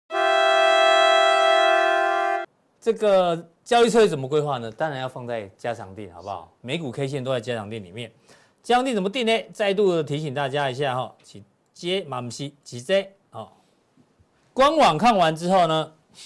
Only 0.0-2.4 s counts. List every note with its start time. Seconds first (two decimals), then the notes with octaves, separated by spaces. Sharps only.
0.13 F4 G4 E5